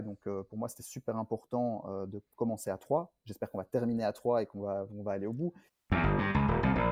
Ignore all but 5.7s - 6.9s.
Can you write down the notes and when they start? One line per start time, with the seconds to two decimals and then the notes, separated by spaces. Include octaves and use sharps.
5.92 E2
6.04 G1
6.18 G2
6.35 C#2
6.48 D#1
6.63 C2
6.76 A#1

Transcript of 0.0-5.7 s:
Et donc pour moi, c'était super important de commencer à trois. J'espère qu'on va terminer à trois et qu'on va, on va aller au bout.